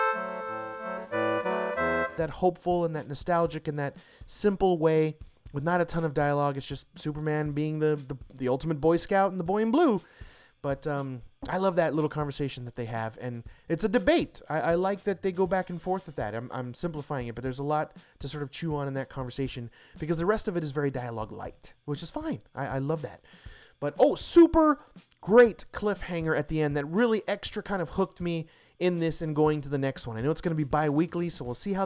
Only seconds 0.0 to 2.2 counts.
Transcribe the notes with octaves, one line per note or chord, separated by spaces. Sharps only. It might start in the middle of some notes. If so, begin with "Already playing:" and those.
Already playing: A4 C5
F#3 A3
A2
A3
F#3
A2 B4 D5
F#3 A3 B4 D5
E2 C5 E5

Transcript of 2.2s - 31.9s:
that hopeful and that nostalgic and that simple way with not a ton of dialogue. It's just Superman being the the, the ultimate Boy Scout and the boy in blue. But um, I love that little conversation that they have, and it's a debate. I, I, like that they go back and forth with that. I'm, I'm simplifying it, but there's a lot to sort of chew on in that conversation because the rest of it is very dialogue light, which is fine. I, I love that. But oh, super great cliffhanger at the end that really extra kind of hooked me in this and going to the next one. I know it's going to be bi weekly, so we'll see how